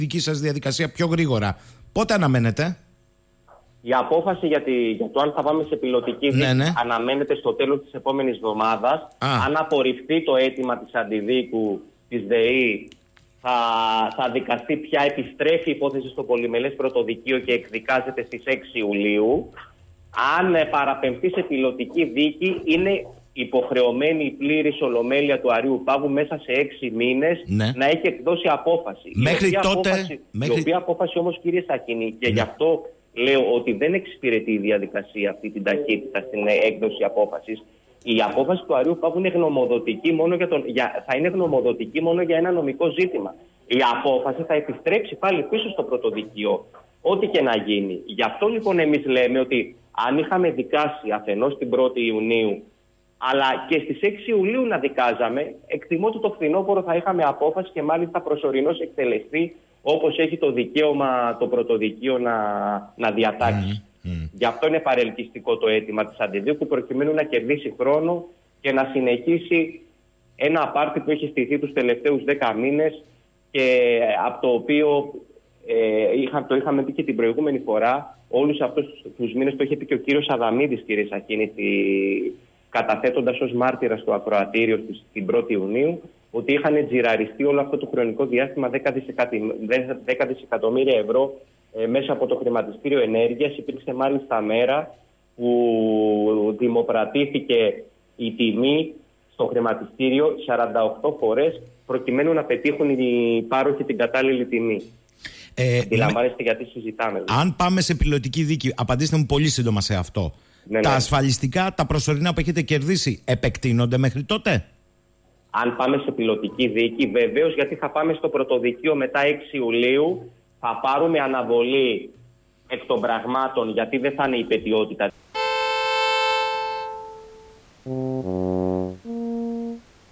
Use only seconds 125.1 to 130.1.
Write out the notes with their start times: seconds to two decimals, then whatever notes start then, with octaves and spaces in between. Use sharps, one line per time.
125.35 A4 C5
127.86 C3
128.23 F#2
129.06 A#3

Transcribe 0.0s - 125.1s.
δική σας διαδικασία πιο γρήγορα. Πότε αναμένετε; Η απόφαση για, τη, για το αν θα πάμε σε πιλωτική δίκη Ναι, ναι. αναμένεται στο τέλος της επόμενης εβδομάδας. Αν απορριφθεί το αίτημα της αντιδίκου της ΔΕΗ θα, θα δικαστεί πια επιστρέφει η υπόθεση στο πολυμελές πρωτοδικείο και εκδικάζεται στις 6 Ιουλίου. Αν ε, παραπεμφθεί σε πιλωτική δίκη είναι υποχρεωμένη η πλήρης ολομέλεια του Αρίου Πάγου μέσα σε έξι μήνες Ναι. να έχει εκδώσει απόφαση. Η Μέχρι οποία τότε- απόφαση- μέχρι- Η οποία απόφαση όμως κύριε Σακίνη και Ναι. γι' αυτό λέω ότι δεν εξυπηρετεί η διαδικασία αυτή την ταχύτητα στην ε, έκδοση απόφασης. Η απόφαση του Αρίου Πάγου είναι γνωμοδοτική μόνο για τον, για, θα είναι γνωμοδοτική μόνο για ένα νομικό ζήτημα. Η απόφαση θα επιστρέψει πάλι πίσω στο πρωτοδικείο, ό,τι και να γίνει. Γι' αυτό λοιπόν εμείς λέμε ότι αν είχαμε δικάσει αφενός την 1η Ιουνίου αλλά και στις 6 Ιουλίου να δικάζαμε, εκτιμώ ότι το φθινόπωρο θα είχαμε απόφαση και μάλιστα προσωρινώς εκτελεστεί όπως έχει το δικαίωμα το πρωτοδικείο να, να διατάξει. Γι' αυτό είναι παρελκυστικό το αίτημα της αντιδίκου προκειμένου να κερδίσει χρόνο και να συνεχίσει ένα απάρτη που έχει στηθεί τους τελευταίους 10 μήνες και από το οποίο ε, είχα, το είχαμε πει και την προηγούμενη φορά όλους αυτούς τους μήνες το είχε πει και ο κύριος Αδαμίδης κύριε Σακίνη στη- καταθέτοντας ως μάρτυρας στο ακροατήριο της, την 1η Ιουνίου ότι είχαν τζιραριστεί όλο αυτό το χρονικό διάστημα 10, δισεκατι- 10 δισεκατομμύρια ευρώ ε, μέσα από το χρηματιστήριο ενέργειας. Υπήρξε μάλιστα μέρα που δημοπρατήθηκε η τιμή στο χρηματιστήριο 48 φορές προκειμένου να πετύχουν οι πάροχοι την κατάλληλη τιμή. Ε, Αντιλαμβάνεστε γιατί συζητάμε. Αν πάμε σε πιλωτική δίκη, απαντήστε μου πολύ σύντομα σε αυτό. Ναι, τα ναι. ασφαλιστικά, τα προσωρινά που έχετε κερδίσει, επεκτείνονται μέχρι τότε; Αν πάμε σε πιλωτική δίκη, βεβαίως γιατί θα πάμε στο πρωτοδικείο μετά 6 Ιουλίου, θα πάρουμε αναβολή εκ των πραγμάτων γιατί δεν θα είναι η πετιότητα